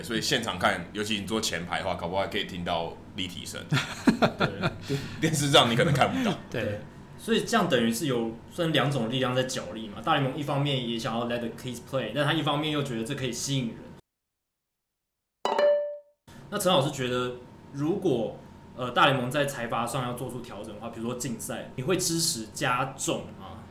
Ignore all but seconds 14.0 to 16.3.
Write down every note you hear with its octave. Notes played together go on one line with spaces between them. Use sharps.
B5
A#5
D5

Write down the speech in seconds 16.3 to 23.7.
那陈老师觉得，如果呃大联盟在财阀上要做出调整的话，比如说竞赛，你会支持加重吗？